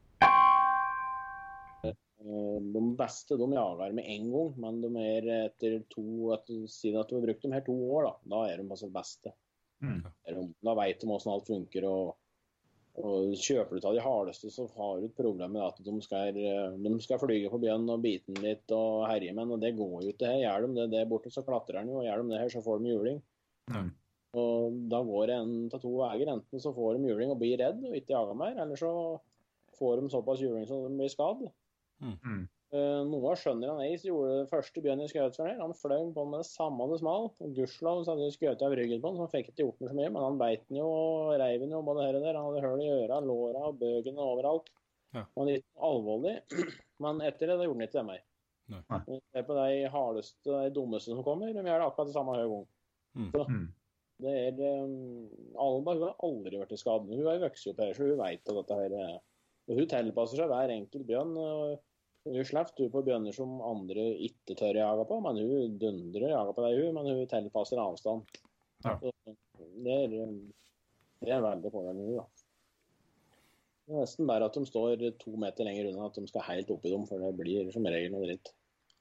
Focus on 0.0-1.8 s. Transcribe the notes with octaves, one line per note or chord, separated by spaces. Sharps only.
G5 C6 C#6